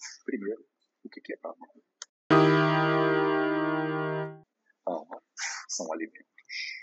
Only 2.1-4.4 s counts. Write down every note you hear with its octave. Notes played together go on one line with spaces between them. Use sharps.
D#3 E4 G4 D#6